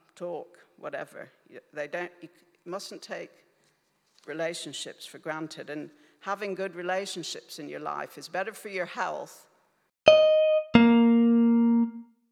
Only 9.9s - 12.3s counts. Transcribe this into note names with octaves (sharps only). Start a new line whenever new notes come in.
D#5
A#3